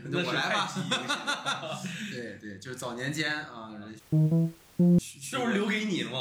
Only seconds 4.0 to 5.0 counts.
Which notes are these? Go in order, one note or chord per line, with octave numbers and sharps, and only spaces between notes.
D#3
E3
F3